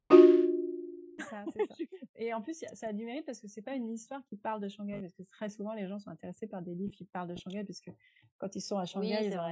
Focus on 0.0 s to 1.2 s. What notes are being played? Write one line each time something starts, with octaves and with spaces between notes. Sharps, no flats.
D4 F4 F#4 D#5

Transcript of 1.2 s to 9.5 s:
C'est ça, c'est ça. Et en plus, ça a du mérite parce que c'est pas une histoire qui parle de Shanghai, parce que très souvent les gens sont intéressés par des livres qui parlent de Shanghai, parce que quand ils sont à Shanghai, ils ont vrai.